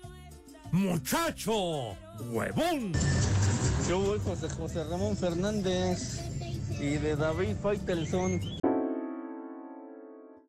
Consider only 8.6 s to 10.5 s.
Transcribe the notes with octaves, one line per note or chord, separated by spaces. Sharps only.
C4 C#4 D#4 E4 F#4 A4